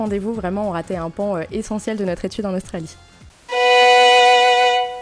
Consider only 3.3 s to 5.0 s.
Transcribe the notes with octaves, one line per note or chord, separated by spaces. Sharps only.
B4 F#5